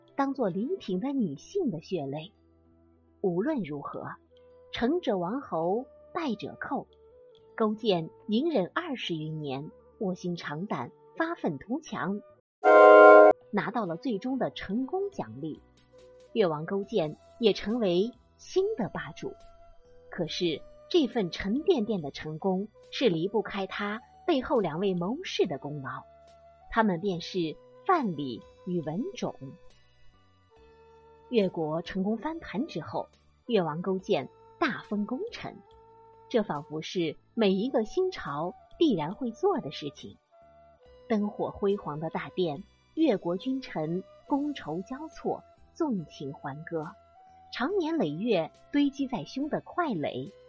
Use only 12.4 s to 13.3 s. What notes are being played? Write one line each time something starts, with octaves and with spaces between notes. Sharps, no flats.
D#4 G#4 B4 C5 F5 F#5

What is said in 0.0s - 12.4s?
当做礼品的女性的血泪。无论如何，成者王侯，败者寇。勾践隐忍二十余年，卧薪尝胆，发愤图强，